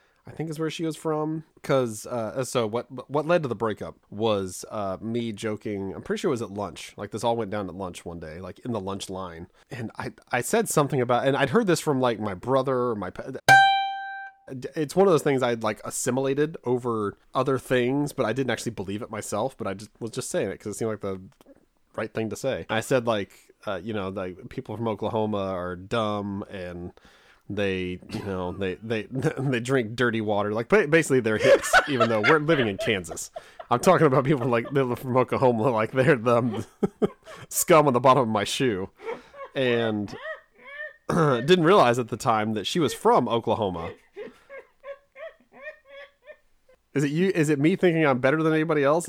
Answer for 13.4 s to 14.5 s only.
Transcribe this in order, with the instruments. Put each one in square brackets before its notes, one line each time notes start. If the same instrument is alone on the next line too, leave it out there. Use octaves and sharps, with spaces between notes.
[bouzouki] G5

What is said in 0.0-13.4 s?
I think is where she was from. Because uh, so what what led to the breakup was uh, me joking. I'm pretty sure it was at lunch. Like this all went down at lunch one day, like in the lunch line, and I I said something about, and I'd heard this from like my brother my.